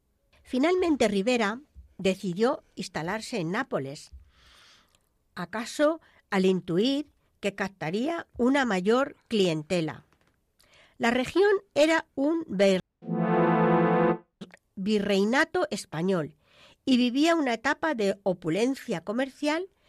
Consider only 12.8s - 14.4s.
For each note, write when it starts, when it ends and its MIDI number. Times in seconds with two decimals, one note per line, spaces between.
13.04 14.11 52
13.04 14.11 53
13.04 14.11 57
13.04 14.11 59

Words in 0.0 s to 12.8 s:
Finalmente Rivera decidió instalarse en Nápoles, acaso al intuir que captaría una mayor clientela. La región era un